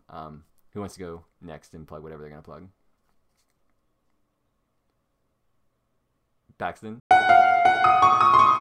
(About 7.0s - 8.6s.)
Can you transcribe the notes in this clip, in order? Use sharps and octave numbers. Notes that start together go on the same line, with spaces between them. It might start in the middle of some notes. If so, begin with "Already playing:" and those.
F#5
F5
F#5
D#6
C#6
D#6
C6
C#6